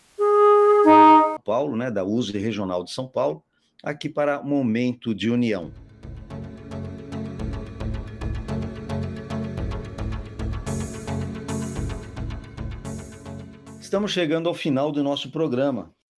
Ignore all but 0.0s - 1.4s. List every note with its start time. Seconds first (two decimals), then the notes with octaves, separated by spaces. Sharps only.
0.19 G#4
0.84 D#4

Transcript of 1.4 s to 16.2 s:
Paulo, né, da USE Regional de São Paulo, aqui para Momento de União. Estamos chegando ao final do nosso programa.